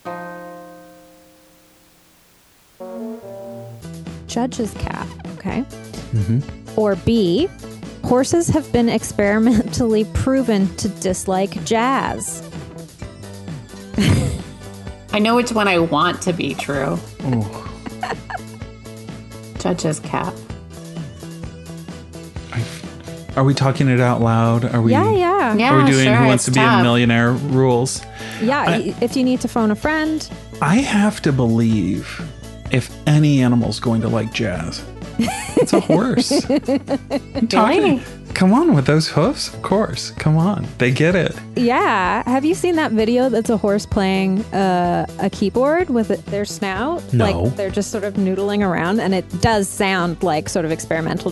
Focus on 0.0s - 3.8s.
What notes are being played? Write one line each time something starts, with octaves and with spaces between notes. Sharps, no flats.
F3 D#4
F#3 A#3
A3
A#2 G3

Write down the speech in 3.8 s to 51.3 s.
Judge's cap, okay. Or B. Horses have been experimentally proven to dislike jazz. I know which one I want to be true. Judge's cap. Are we talking it out loud? Are we? Yeah, yeah. Yeah, Are we doing sure, Who Wants to it's Be a. Millionaire rules? Yeah, I- y- if you need to phone a friend, I have to believe if any animal's going to like jazz, it's a horse. You talking- Come on with those hoofs, of course. Come on, they get it. yeah. Have you seen that video that's a horse playing uh, a keyboard with their snout? No. Like they're just sort of noodling around, and it does sound like sort of experimental